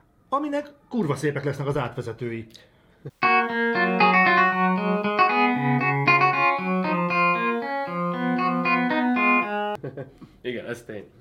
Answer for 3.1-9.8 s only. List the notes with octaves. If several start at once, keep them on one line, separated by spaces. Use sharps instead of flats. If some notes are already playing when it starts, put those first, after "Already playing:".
A#3 F#4
A#3
F#3 F4
F#3 G#4
F#4
F#3 F4
F#4
F#3
G#3
G#3
F#4
B3 G#4
C#3
C#3 F#4
C#3 F4
F#4
C#4 F4
F#3
F3 D#4
F3 F4
A#3
C#4
F3
B3
F3 F#4
B3 F4
B3 D#4
G#3 F4
G#3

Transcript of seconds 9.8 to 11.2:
Igen, ez tény.